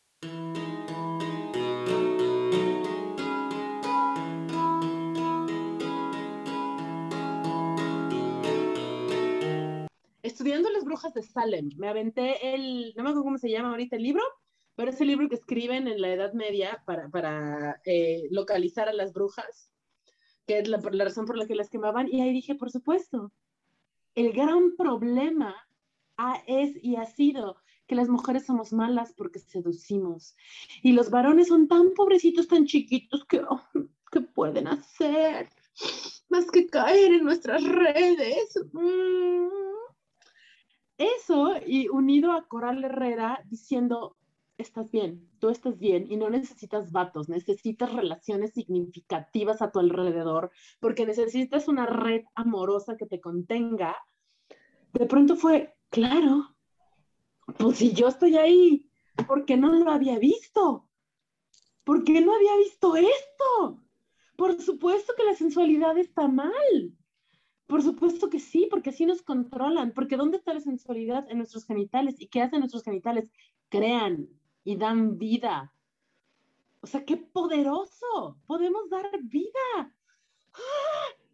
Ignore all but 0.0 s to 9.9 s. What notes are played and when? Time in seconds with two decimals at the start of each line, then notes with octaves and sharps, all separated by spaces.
0.23 E3
0.55 G#3 D#4
0.88 E3
1.20 G#3 D#4
1.54 B2
1.86 F#3 A3 D#4
2.19 B2
2.52 F#3 A3 D#4
2.84 G#3
3.18 C#4 G#4 B4
3.51 G#3
3.83 C#4 G#4 B4
4.16 E3
4.49 B3 E4
4.82 E3
5.15 B3 E4
5.48 G#3
5.80 C#4 G#4 B4
6.13 G#3
6.46 C#4 G#4 B4
6.78 E3
7.11 G#3 C#4
7.44 E3
7.77 G#3 C#4
8.10 B2
8.43 A3 D#4 A4
8.75 B2
9.08 A3 D#4 A4
9.41 D#3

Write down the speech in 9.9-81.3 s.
Estudiando las brujas de Salem, me aventé el, no me acuerdo cómo se llama ahorita el libro, pero es el libro que escriben en la Edad Media para, para eh, localizar a las brujas, que es la, razón por la que las quemaban. Y ahí dije, por supuesto, el gran problema es y ha sido que las mujeres somos malas porque seducimos. Y los varones son tan pobrecitos, tan chiquitos que, oh, ¿qué pueden hacer? Más que caer en nuestras redes. Mm. Eso, y unido a Coral Herrera diciendo, estás bien, tú estás bien y no necesitas vatos, necesitas relaciones significativas a tu alrededor, porque necesitas una red amorosa que te contenga. De pronto fue, claro, pues si yo estoy ahí, ¿por qué no lo había visto? ¿Por qué no había visto esto? Por supuesto que la sensualidad está mal. Por supuesto que sí, porque así nos controlan, porque ¿dónde está la sensualidad en nuestros genitales? ¿Y qué hacen nuestros genitales? Crean y dan vida. O sea, qué poderoso, podemos dar vida. ¡Ah!